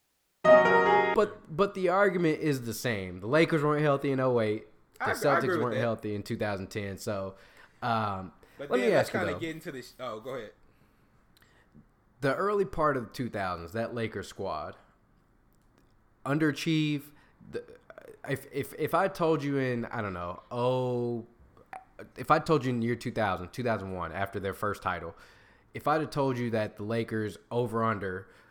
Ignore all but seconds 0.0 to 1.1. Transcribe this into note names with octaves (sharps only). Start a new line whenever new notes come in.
F#3 C#4 D#5
A#4
G#4